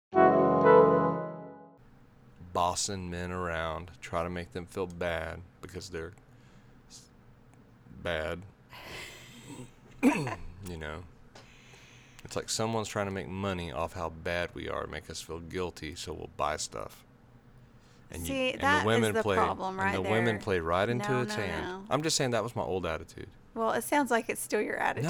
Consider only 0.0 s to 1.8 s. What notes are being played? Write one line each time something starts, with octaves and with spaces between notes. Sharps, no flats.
F#2 C#3 E3 G#3 E4 F#4
A4 B4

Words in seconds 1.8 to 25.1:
bossing men around, try to make them feel bad because they're bad. you know. It's like someone's trying to make money off how bad we are, make us feel guilty, so we'll buy stuff. And See, and that the is women the play, problem right and the women play right into No, its no, hand. no. I'm just saying that was my old attitude. Well, it sounds like it's still your attitude.